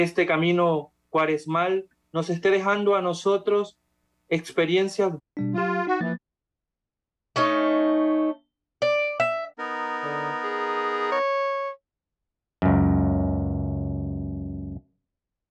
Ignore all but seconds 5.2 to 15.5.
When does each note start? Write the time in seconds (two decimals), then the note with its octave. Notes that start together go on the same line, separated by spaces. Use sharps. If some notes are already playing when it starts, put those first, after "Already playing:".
5.37 B2 G3 D4
5.54 F#3 F4 G4
5.87 D#4 F#4
6.01 E3 F3 A#3 A6
7.36 A3 C#4 D#4
8.82 D5
9.20 E5
9.58 B3 D#4 A#4
10.03 D3
10.44 G#4
11.12 C#5
12.62 C#2 F#2